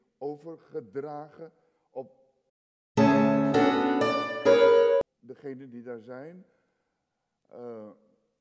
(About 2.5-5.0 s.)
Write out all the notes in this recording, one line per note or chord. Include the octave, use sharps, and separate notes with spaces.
D2 A3 C#4 G#4 A5
B3 C#4 D4 F#4 A4
D5
G#4 A#4 B4 C#5